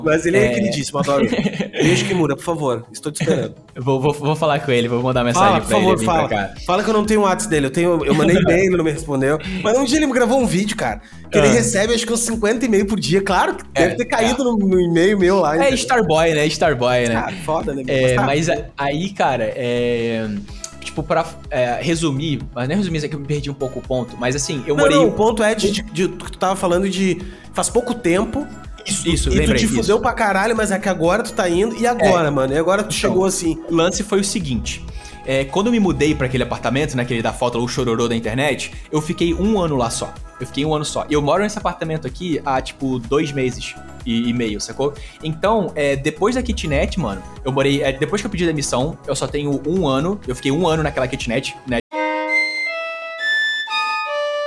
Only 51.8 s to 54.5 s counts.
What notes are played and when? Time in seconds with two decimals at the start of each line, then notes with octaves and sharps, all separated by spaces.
51.92 D#4 C5
52.30 C7
52.67 E5
53.21 A6
53.68 A5 D#6
54.07 D5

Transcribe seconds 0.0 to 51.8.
Mas ele é, É. queridíssimo, adoro ele. Beijo, Kimura, por favor. Estou te esperando. Vou, vou, vou falar com ele, vou mandar mensagem Fala, por pra favor, ele fala. pra cá. Fala que eu não tenho o WhatsApp dele. Eu, tenho, eu mandei bem, ele não me respondeu. Mas um dia ele me gravou um vídeo, cara. Que ele Ah. recebe acho que uns 50 e-mail por dia. Claro que É, deve ter caído no, no e-mail meu É? Starboy, né? Starboy, né? Ah, foda, né? É, tá. mas a- aí, cara, é. Tipo, pra é, resumir, mas não é resumir, isso aqui eu me perdi um pouco o ponto, mas assim, eu Não, morei. não, o ponto é de, de, de- tu tava falando de faz pouco tempo Isso, isso, e tu lembrei. te isso. fudeu pra caralho, mas é que agora tu tá indo e agora, mano? E agora tu chegou assim. O lance foi o seguinte. é, quando eu me mudei pra aquele apartamento, naquele da foto, o chororô da internet, eu fiquei um ano lá só. Eu fiquei um ano só. E eu moro nesse apartamento aqui há, tipo, dois meses e, e meio, sacou? Então, é, depois da kitnet, mano, eu morei. é, depois que eu pedi demissão, eu só tenho um ano. Eu fiquei um ano naquela kitnet, né?